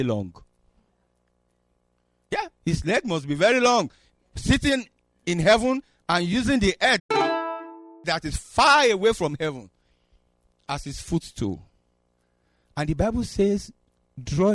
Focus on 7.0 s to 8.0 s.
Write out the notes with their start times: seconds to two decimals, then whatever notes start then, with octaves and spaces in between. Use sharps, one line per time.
7.10 A4
7.15 G4
7.20 E4